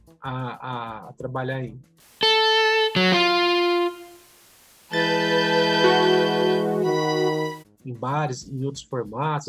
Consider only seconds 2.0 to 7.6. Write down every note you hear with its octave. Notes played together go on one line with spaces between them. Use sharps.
A4
F#3
F4
E3 G#3 B4 A5 G6 A6
F#4
D#3 B5